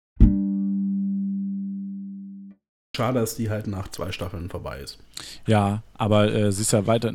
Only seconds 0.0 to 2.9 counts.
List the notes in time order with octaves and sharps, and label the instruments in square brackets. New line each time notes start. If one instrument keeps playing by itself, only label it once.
[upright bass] G3 D4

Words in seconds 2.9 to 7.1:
schade, dass die halt nach zwei Staffeln vorbei ist. ja, aber äh, sie ist ja weiter.